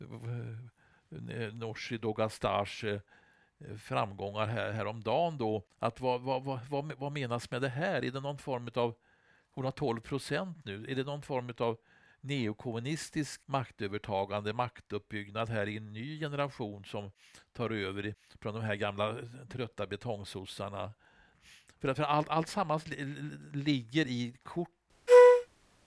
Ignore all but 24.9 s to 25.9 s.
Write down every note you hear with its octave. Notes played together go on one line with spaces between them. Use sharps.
B4